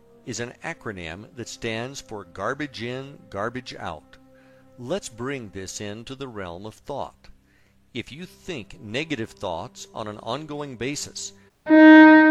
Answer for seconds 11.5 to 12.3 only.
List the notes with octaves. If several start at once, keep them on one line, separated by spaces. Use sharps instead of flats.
D#4